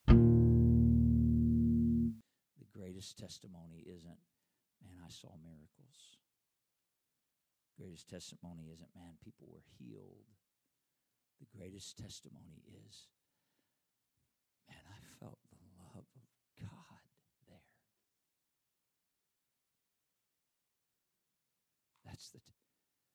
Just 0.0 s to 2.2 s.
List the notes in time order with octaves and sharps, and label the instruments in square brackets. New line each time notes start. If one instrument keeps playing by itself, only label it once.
[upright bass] D#2 A#2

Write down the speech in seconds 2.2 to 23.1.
The greatest testimony isn't, man, I saw miracles. Greatest testimony isn't, man, people were healed. The greatest testimony is, Man, I felt the love of God there. That's the, t-